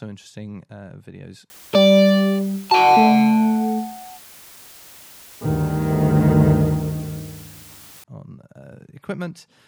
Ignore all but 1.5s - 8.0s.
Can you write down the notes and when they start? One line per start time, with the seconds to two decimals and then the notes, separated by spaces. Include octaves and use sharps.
1.75 G3 D5
2.71 F#4 F#5 A5
2.97 A3
5.42 D2 G2 D#3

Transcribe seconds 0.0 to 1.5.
so interesting uh, videos